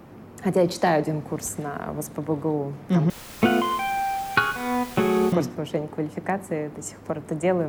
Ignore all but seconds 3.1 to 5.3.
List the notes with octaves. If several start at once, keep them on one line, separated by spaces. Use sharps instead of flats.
A3 B3 F4 F#5
C6
G5
G#4 C#6 F6 F#6
B3
F#3 A3 F#4 G#4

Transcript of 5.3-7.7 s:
курс повышения квалификации, до сих пор это делаю.